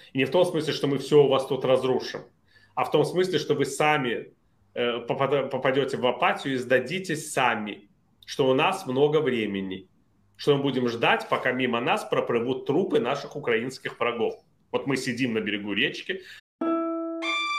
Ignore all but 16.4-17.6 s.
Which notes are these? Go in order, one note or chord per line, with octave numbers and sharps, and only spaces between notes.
E4
D6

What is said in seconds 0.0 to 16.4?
И не в том смысле, что мы все у вас тут разрушим а в том смысле, что вы сами э, попадете в апатию и сдадитесь сами, что у нас много времени, что мы будем ждать, пока мимо нас проплывут трупы наших украинских врагов. Вот мы сидим на берегу речки,